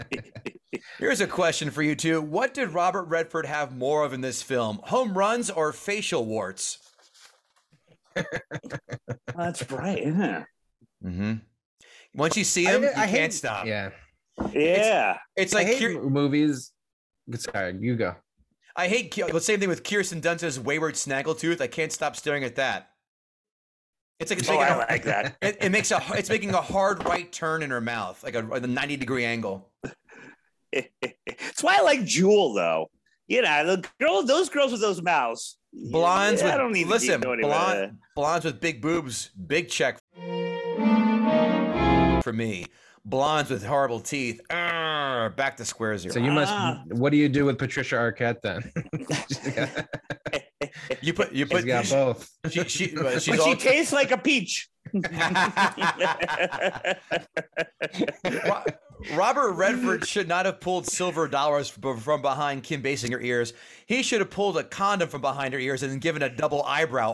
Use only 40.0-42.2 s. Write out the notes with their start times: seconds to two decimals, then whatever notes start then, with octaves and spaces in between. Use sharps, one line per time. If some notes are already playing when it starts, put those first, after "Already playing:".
40.14 F3 A#4
40.75 G#3 A3 B3 D4
41.24 D#3 F#3 A#3 C#4 D#4
41.71 C2 F2 C3 E4 F4 G#4